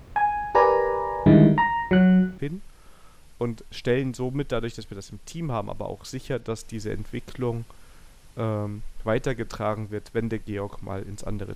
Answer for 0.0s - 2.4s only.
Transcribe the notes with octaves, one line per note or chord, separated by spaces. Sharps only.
G#5
G4 A#4 B4 D5 G#5 A#5
D3 D#3 G3 G#3 D#4 E4
A#5
F#3 F#6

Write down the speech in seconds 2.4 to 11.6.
hin und stellen somit, dadurch, dass wir das im Team haben, aber auch sicher, dass diese Entwicklung ähm, weitergetragen wird, wenn der Georg mal ins andere